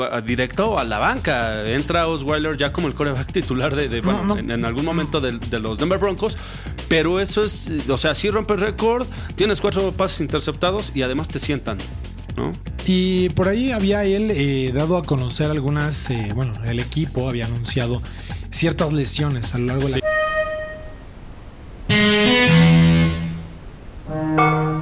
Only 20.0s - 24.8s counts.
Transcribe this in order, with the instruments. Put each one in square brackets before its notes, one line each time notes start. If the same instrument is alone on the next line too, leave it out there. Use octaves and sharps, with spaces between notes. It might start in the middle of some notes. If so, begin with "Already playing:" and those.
[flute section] D#5
[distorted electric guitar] G#3
B3
E2
[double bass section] D#3
[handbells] A#4 F#5 D6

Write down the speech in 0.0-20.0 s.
directo a la banca. Entra Osweiler ya como el coreback titular de, de no, bueno, no. En, en, algún momento de, de, los Denver Broncos. Pero eso es, o sea, sí rompe el récord, tienes cuatro pases interceptados y además te sientan. ¿no? Y por ahí había él eh, dado a conocer algunas, eh, bueno, el equipo había anunciado ciertas lesiones a lo largo de sí.